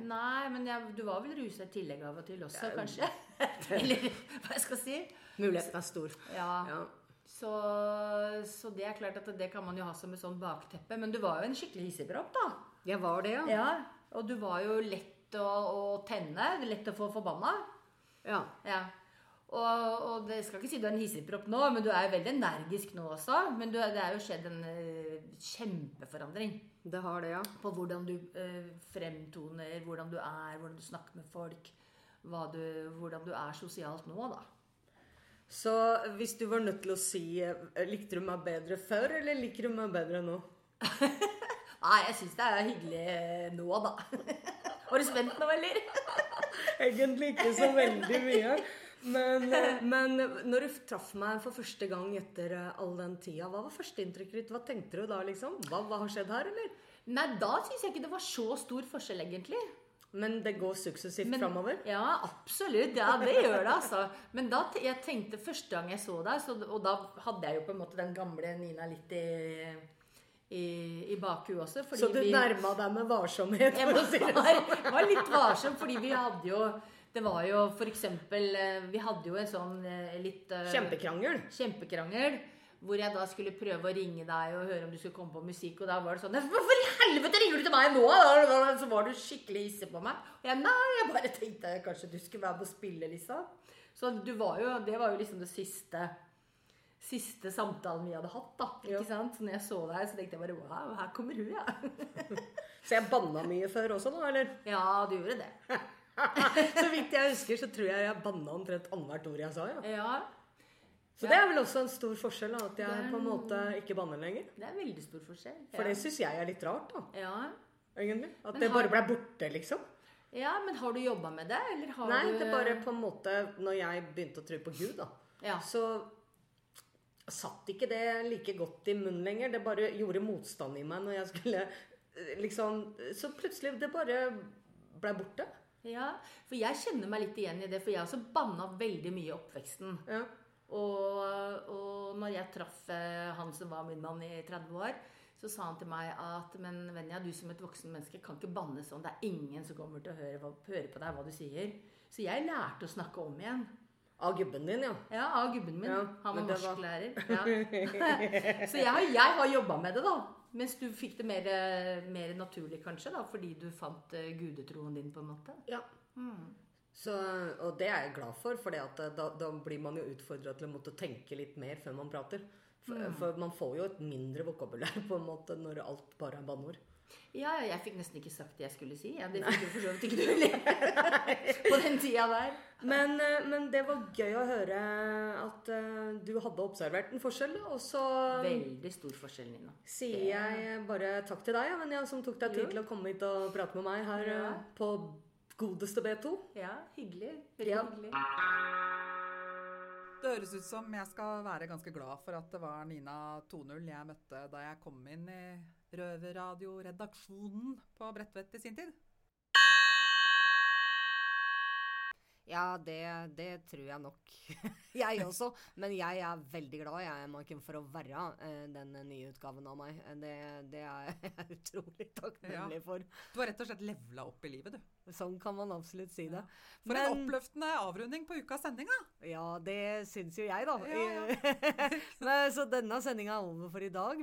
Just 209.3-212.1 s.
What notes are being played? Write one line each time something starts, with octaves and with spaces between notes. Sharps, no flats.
C#6 G6 G#6 A#6 F#7 G7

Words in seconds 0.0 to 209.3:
Nei, men jeg, du var vel rusa i tillegg av og til også, kanskje? Eller hva jeg skal si. Muligheten er stor. Ja. Ja. Så, så det er klart at det kan man jo ha som et sånn bakteppe. Men du var jo en skikkelig hissigpropp, da. Jeg var det, ja. Ja, og du var jo lett å, å tenne. Lett å få forbanna. Ja. Ja. Og, og det skal ikke si du er en hissigpropp nå, men du er jo veldig energisk nå også. Men du, det er jo skjedd en eh, kjempeforandring Det har det, ja. på hvordan du eh, fremtoner, hvordan du er, hvordan du snakker med folk. Du, hvordan du er sosialt nå, da. Så hvis du var nødt til å si eh, Likte du meg bedre før, eller liker du meg bedre nå? Nei, jeg syns det er hyggelig eh, nå, da. Var du spent nå, eller? Egentlig ikke så veldig mye. Men, eh, men når du traff meg for første gang etter all den tida, hva var førsteinntrykket ditt? Hva tenkte du da, liksom? Hva, hva har skjedd her, eller? Nei, da syns jeg ikke det var så stor forskjell, egentlig. Men det går suksessivt Men- framover? Ja, absolutt. Ja, det gjør det, altså. Men da jeg tenkte første gang jeg så deg, så, og da hadde jeg jo på en måte den gamle Nina litt i, i, i bakhuet også. Så du vi- nærma deg med varsomhet? Jeg det var, sånn. var litt varsom, fordi vi hadde jo Det var jo eksempel eh, Vi hadde jo en sånn eh, litt eh, Kjempekrangel. kjempekrangel. Hvor jeg da skulle prøve å ringe deg og høre om du skulle komme på musikk. Og da var det sånn Hvorfor i helvete ringer du til meg nå? Så var du skikkelig hissig på meg. Og jeg nei, jeg bare tenkte kanskje du skulle være med og spille, liksom. Så du var jo Det var jo liksom det siste Siste samtalen vi hadde hatt, da. Ja. Ikke sant? Så når jeg så deg, så tenkte jeg bare wow, her kommer hun, ja. Så jeg banna mye før også, da, eller? Ja, du gjorde det. Så vidt jeg husker, så tror jeg jeg banna omtrent annethvert ord jeg sa. ja. Ja. Så det er vel også en stor forskjell, da, at jeg er- på en måte ikke banner lenger. Det er en veldig stor forskjell. For det syns jeg er litt rart, da. ja. Egentlig. At Men det har- bare ble borte, liksom. ja, men har du jobba med det, eller har Nei, du det bare på en måte Når jeg begynte å tro på Gud, da, Ja. så satt ikke det like godt i munnen lenger. Det bare gjorde motstand i meg når jeg skulle eh, liksom Så plutselig det bare ble borte. ja. For jeg kjenner meg litt igjen i det, for jeg også banna veldig mye i oppveksten. Ja. Og, og når jeg traff eh, han som var min mann i 30 år, så sa han til meg at Men Venja, du som et voksen menneske kan ikke banne sånn. Det er ingen som kommer til å høre, høre på deg hva du sier. Så jeg lærte å snakke om igjen. Av gubben din, ja. Ja, av gubben min. Ja, han var norsklærer. Ja. Så jeg har, jeg har jobba med det, da. Mens du fikk det mer, mer naturlig, kanskje, da, fordi du fant eh, gudetroen din, på en måte. ja. Så, og det er jeg glad for, for da, da blir man jo utfordra til å måtte tenke litt mer før man prater. For, for man får jo et mindre vokabulær på en måte når alt bare er banneord. Ja, ja, jeg fikk nesten ikke sagt det jeg skulle si. Jeg, det fikk jo for så vidt ikke du heller. på den tida der. Men, eh, men det var gøy å høre at eh, du hadde observert en forskjell. Og så Veldig stor forskjell, Nina. sier jeg bare takk til deg, Venja, som tok deg tid til å komme hit og prate med meg her Ja. eh, på godeste B2. Ja, hyggelig. Veldig Ja. hyggelig. Det høres ut som jeg skal være ganske glad for at det var Nina 2.0 jeg møtte da jeg kom inn i Røverradioredaksjonen på Bredtvet i sin tid.